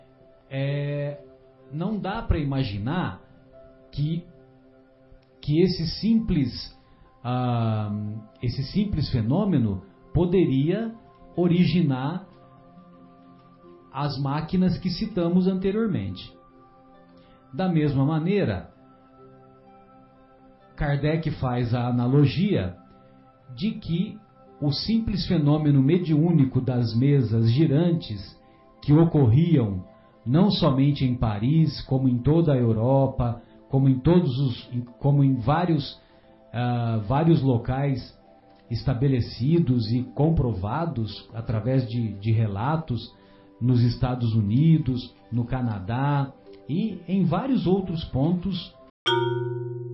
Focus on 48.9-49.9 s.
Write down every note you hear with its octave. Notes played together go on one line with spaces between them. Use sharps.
B2 F4 F#4 A#5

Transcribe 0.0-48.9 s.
é, não dá para imaginar que, que esse simples uh, esse simples fenômeno poderia originar as máquinas que citamos anteriormente. Da mesma maneira, Kardec faz a analogia de que o simples fenômeno mediúnico das mesas girantes que ocorriam não somente em Paris, como em toda a Europa, como em todos os, como em vários, uh, vários locais estabelecidos e comprovados através de, de relatos nos Estados Unidos, no Canadá e em vários outros pontos